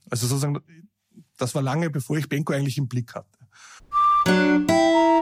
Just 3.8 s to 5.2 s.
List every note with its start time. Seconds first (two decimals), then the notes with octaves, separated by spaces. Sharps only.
3.92 D6
4.26 F#3 D4 F#4
4.68 E4 G5
4.93 A#5